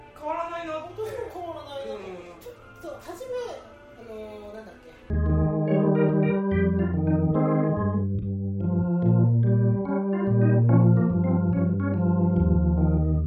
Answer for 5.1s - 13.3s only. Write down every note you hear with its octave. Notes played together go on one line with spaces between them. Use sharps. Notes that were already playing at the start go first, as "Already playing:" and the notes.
Already playing: D#2 G#3
D#3
G3 C#5
A#4
G3
A#4
F2 G4
F4
D#3
D#4
G#3 C4
G2
G2
F3
A#2
G3
G3 C#4
F4
A#2
D#4
F3 C#4
A#3
G2
C4
G2 C#4
C#4
F3
D#2
D#3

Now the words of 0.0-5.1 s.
変わらないなって。私も変わらないなうん。ちょっと初めあのーなんだっけ？